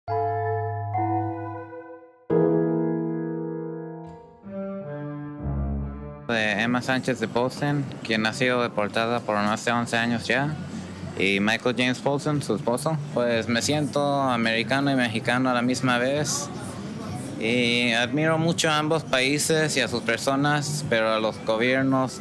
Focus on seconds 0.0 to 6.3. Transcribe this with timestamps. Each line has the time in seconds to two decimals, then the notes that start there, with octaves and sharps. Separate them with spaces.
0.08 G#2 A4 F5 G#5 B5
0.94 E4 B4 F#5
2.30 E3 A#3 G#4 A#4 B4
4.46 G3
4.83 D3
5.39 C#2
5.81 D3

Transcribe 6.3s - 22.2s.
de Emma Sánchez de Paulson, quien ha sido deportada por más de 11 años ya, y Michael James Paulson, su esposo. Pues me siento americano y mexicano a la misma vez. Y admiro mucho a ambos países y a sus personas, pero a los gobiernos